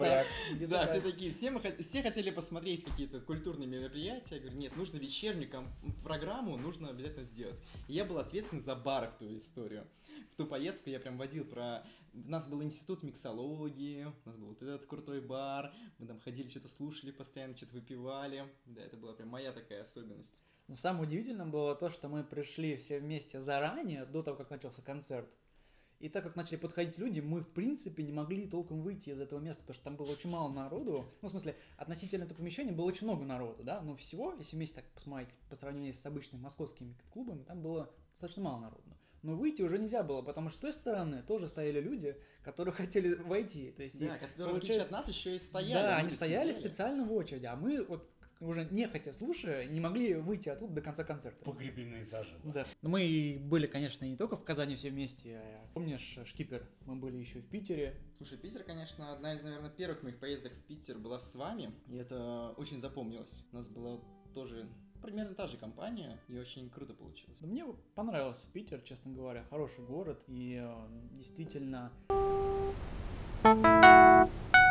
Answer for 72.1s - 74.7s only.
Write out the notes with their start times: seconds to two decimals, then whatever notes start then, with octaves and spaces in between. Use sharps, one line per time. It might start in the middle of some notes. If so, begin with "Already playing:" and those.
Already playing: G4
73.45 A3 A4
73.64 E4 E5
73.83 F#4 F#5
74.54 F#5